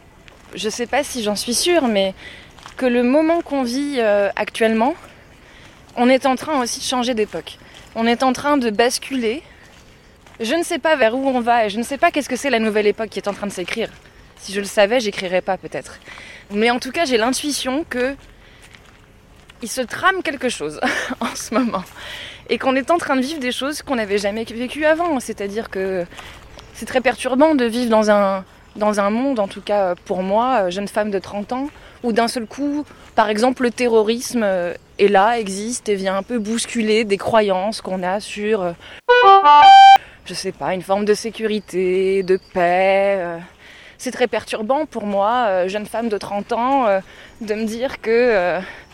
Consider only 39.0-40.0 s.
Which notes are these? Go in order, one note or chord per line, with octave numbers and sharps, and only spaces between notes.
B4
G4
D4
G5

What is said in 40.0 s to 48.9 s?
je sais pas, une forme de sécurité, de paix. C'est très perturbant pour moi, jeune femme de 30 ans, de me dire que